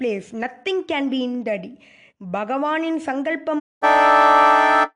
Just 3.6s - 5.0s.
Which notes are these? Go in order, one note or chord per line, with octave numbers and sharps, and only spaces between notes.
D4 D#4 A4 D5 E5 G5